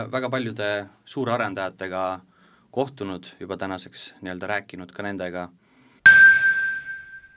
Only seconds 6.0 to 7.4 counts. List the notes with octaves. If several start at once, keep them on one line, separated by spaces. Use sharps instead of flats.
G6